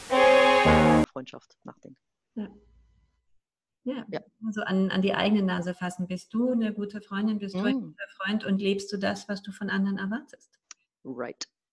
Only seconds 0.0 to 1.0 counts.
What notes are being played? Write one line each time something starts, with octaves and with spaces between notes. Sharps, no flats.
C4 G#4 C#5
D#2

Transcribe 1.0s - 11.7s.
Freundschaft nachdenkt. Ja. Ja, ja. also an, an die eigene Nase fassen. Bist du eine gute Freundin, bist du ein mm. guter Freund und lebst du das, was du von anderen erwartest? Right,